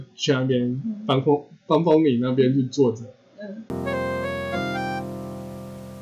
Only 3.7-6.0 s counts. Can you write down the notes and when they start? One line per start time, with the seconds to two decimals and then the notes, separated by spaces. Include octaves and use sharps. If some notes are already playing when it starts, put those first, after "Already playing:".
Already playing: F2 C3 G3 A#3
3.86 C#5
3.92 C5
4.23 C#5
4.52 C3 D#3 G3 C4 F4 F5
4.75 G5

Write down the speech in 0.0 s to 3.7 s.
去那边嗯防风防风岭那边去坐着，嗯。